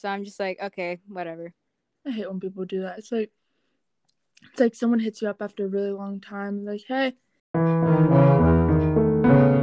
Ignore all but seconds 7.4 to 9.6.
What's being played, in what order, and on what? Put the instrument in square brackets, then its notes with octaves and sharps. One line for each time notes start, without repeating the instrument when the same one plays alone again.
[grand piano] E3
[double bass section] D#3 [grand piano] E3
[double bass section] C#3 [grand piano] E3
[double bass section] E2 [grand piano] B3
[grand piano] D#3
A3
[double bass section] C#3 [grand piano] B3